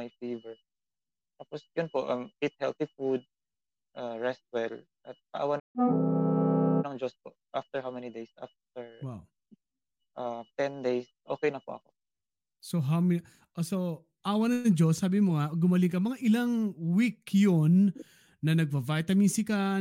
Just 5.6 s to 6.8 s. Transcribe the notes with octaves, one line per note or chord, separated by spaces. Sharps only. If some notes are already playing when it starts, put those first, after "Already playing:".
B3
D2 C3 E3 G3 C4